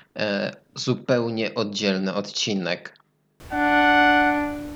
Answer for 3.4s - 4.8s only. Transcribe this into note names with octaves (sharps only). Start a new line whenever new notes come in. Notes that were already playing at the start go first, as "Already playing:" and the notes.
D4 F#5